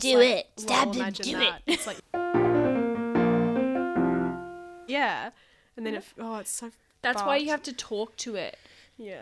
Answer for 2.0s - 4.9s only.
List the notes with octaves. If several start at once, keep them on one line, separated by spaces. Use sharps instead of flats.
F4
A#1 A#2 F3 G4
F4
D4
C4
A#3
A#3
A#1 A#2 F3 A#3
C4
F4
C2 C3 F3